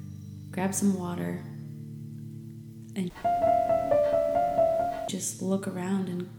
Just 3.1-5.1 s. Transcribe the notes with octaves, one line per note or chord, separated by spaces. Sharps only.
F5
E5
F5
E5
D5
E5
F5
E5
F5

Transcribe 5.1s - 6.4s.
just look around and